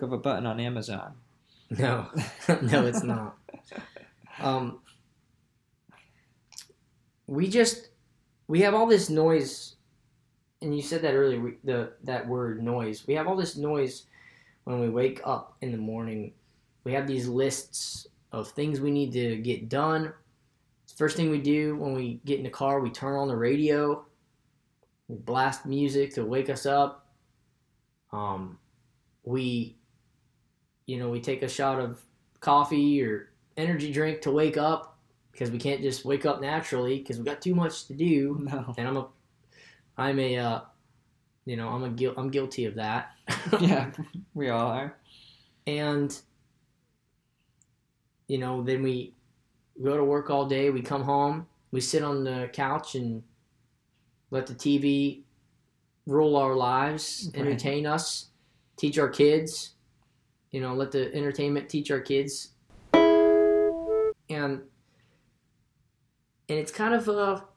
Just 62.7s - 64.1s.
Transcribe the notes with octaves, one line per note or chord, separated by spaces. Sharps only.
E4 G#4
A4